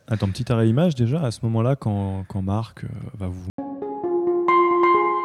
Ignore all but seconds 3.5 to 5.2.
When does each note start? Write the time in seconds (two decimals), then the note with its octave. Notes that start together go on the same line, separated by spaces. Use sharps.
3.58 C#4
3.82 G#4
4.04 F4
4.27 F4
4.48 F4 C6
4.71 F4
4.83 C6
4.95 G#4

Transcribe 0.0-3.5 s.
Attends, petit arrêt image déjà, à ce moment-là, quand, quand Marc, euh, va vous vous